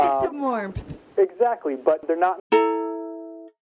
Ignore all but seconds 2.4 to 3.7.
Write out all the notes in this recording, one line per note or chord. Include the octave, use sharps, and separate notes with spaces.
E4 A4 A#5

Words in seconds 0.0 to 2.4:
Um, some warmth. Exactly, but they're not